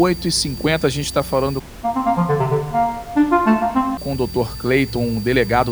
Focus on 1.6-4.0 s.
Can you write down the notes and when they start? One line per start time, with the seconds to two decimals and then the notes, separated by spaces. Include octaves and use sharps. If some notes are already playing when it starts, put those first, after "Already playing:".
1.84 A#3
1.96 C4
2.06 A#3
2.17 F3
2.29 D3
2.40 C3
2.51 D3
2.73 A#3
3.16 D4
3.32 F4
3.46 A3
3.61 A#3
3.75 C4